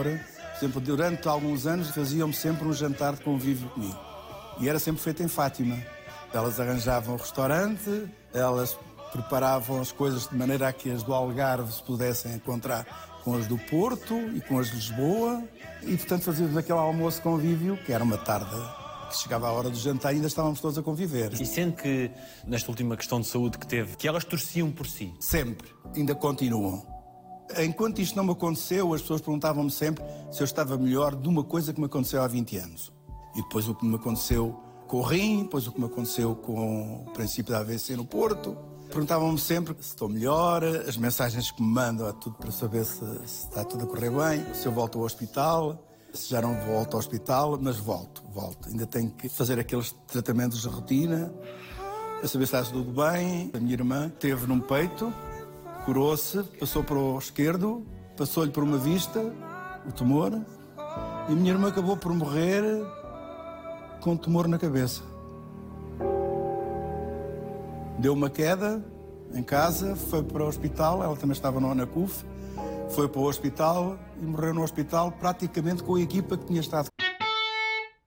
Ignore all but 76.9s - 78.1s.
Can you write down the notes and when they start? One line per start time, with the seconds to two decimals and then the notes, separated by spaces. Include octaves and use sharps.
77.00 F#4
77.21 A4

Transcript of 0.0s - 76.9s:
Por exemplo, durante alguns anos faziam-me sempre um jantar de convívio comigo. E era sempre feito em Fátima. Elas arranjavam o restaurante, elas preparavam as coisas de maneira a que as do Algarve se pudessem encontrar com as do Porto e com as de Lisboa. E, portanto, fazíamos aquele almoço convívio, que era uma tarde chegava a hora do jantar e ainda estávamos todos a conviver. E sendo que, nesta última questão de saúde que teve, que elas torciam por si. Sempre. Ainda continuam. Enquanto isto não me aconteceu, as pessoas perguntavam-me sempre se eu estava melhor de uma coisa que me aconteceu há 20 anos. E depois o que me aconteceu com o rim, depois o que me aconteceu com o princípio da AVC no Porto. Perguntavam-me sempre se estou melhor, as mensagens que me mandam é tudo para saber se, se está tudo a correr bem, se eu volto ao hospital, já não volto ao hospital, mas volto, volto. Ainda tenho que fazer aqueles tratamentos de rotina, para saber se está tudo bem. A minha irmã teve num peito, curou-se, passou para o esquerdo, passou-lhe por uma vista, o tumor, e a minha irmã acabou por morrer com um tumor na cabeça. Deu uma queda em casa, foi para o hospital, ela também estava no Anacuf, foi para o hospital e morreu no hospital praticamente com a equipa que tinha estado